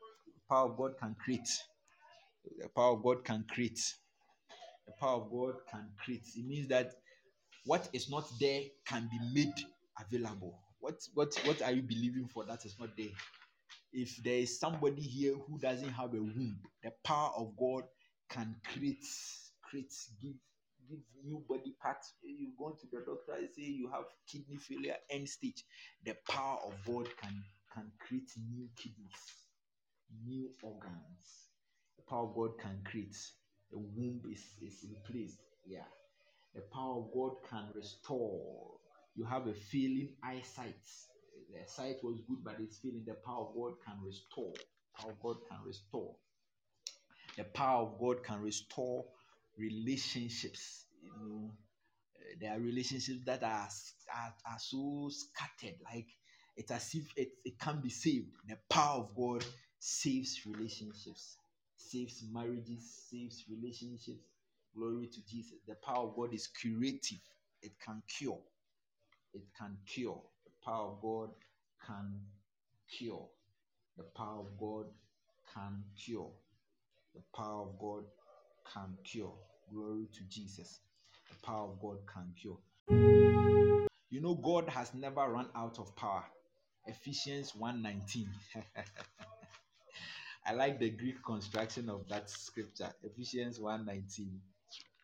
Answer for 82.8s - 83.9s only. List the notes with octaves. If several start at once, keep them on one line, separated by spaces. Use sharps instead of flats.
F#2 A#2 G#4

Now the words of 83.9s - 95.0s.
You know, God has never run out of power. Ephesians 1:19. I like the Greek construction of that scripture. Ephesians 1:19.